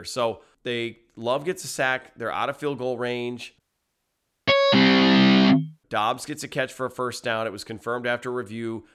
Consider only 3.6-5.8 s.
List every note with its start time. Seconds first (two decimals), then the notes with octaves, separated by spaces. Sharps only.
4.49 C#5
4.73 G3 C4